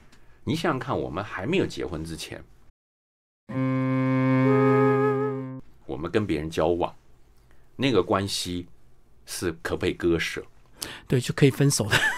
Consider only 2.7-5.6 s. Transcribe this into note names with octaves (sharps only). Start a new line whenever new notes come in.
C3
G#4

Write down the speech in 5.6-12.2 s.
我们跟别人交往，那个关系是可不可以割舍？对，就可以分手的，